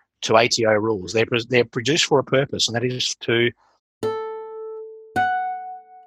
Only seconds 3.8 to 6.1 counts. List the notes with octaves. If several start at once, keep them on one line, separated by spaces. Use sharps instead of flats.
A4
F#5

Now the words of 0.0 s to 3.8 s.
to ATO rules. They're, they're produced for a purpose, and that is to,